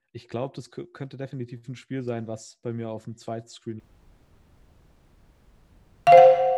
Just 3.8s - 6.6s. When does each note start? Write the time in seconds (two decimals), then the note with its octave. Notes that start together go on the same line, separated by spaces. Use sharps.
6.07 F5
6.12 C5
6.17 F#5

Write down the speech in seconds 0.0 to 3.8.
ich glaube, das könnte definitiv ein Spiel sein, was bei mir auf dem zweiten Screen